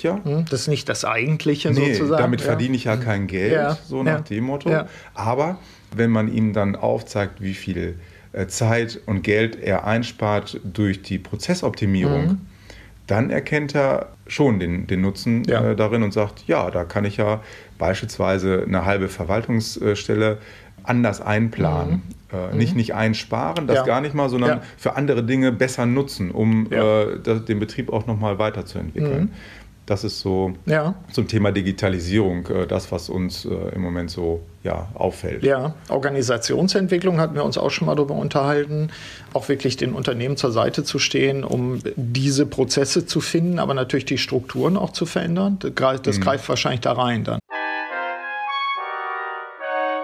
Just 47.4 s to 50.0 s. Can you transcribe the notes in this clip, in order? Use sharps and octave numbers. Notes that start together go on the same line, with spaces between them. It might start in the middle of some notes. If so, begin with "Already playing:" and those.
D#4 G4 B4 G#5 A5 B5
C4 F4 A#4 C5
G#5
C#6
F#4 G4 A#4 B4 D5 D#5
D#4 C#5 F#5